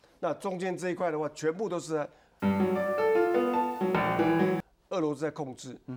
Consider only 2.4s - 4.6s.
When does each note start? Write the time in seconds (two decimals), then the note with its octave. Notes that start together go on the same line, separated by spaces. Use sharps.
2.42 G2
2.60 F#3
2.75 D5
2.98 A4
3.15 F4
3.34 B3
3.53 A5
3.81 F#3
3.95 A#1
4.19 E3
4.39 F#3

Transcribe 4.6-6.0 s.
俄罗斯在控制，